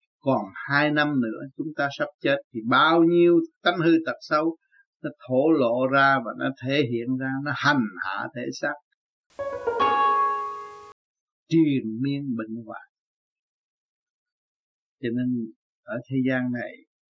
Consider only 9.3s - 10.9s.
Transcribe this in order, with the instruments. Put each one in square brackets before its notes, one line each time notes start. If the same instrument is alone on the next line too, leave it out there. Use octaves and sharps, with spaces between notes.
[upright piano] C#5
B4
A#4
[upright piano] G#4 [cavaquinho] C#5 G#5 C#6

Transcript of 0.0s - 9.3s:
còn hai năm nữa, chúng ta sắp chết thì bao nhiêu tánh hư tật xấu nó thổ lộ ra và nó thể hiện ra, nó hành hạ thể xác